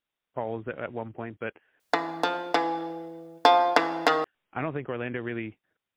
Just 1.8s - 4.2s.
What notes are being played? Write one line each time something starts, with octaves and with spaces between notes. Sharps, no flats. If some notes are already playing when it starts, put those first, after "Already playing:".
E3
F3
E3
F3
E3
D#3